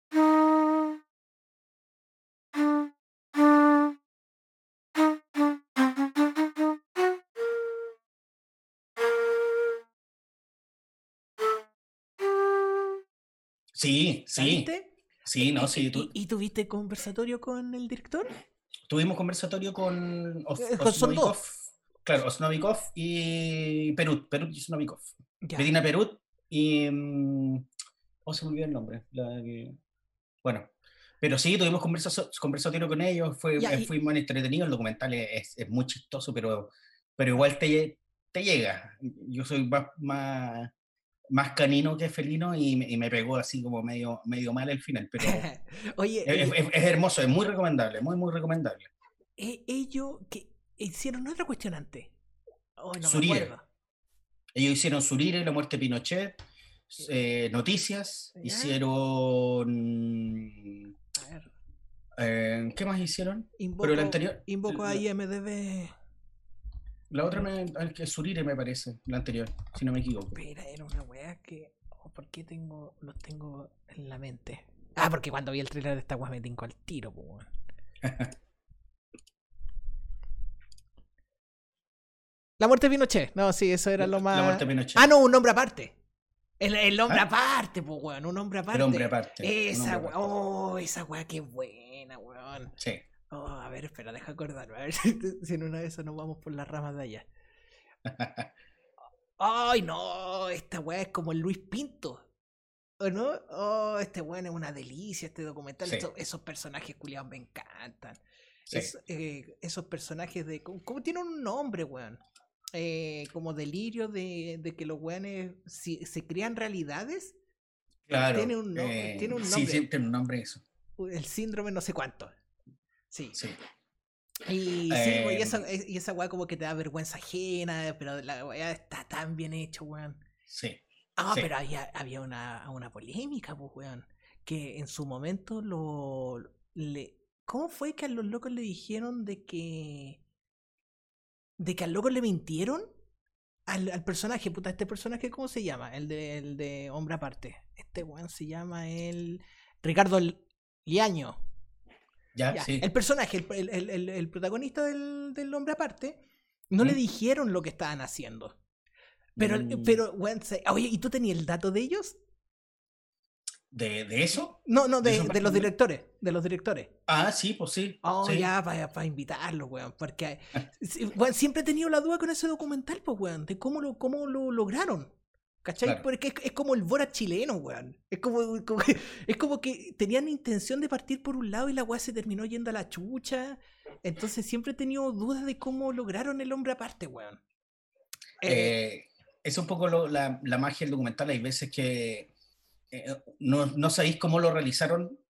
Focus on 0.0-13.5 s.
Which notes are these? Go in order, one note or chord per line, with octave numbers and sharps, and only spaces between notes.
D#4
D4
D4
D#4
D4
C4
C#4
D4
D#4
D#4
F#4
A#4
A#4
A4
G4